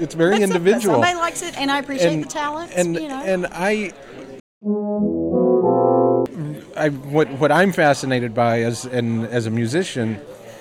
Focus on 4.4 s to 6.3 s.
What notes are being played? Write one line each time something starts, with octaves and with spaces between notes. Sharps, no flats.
G#3
E2
F3 F#3 A3 B3 F#4
B2 C4 F4 G4 A4 B4